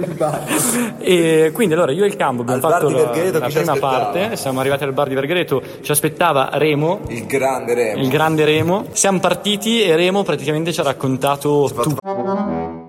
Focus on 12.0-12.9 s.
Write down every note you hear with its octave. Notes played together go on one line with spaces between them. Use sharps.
G3
B2
G3
G#3
E2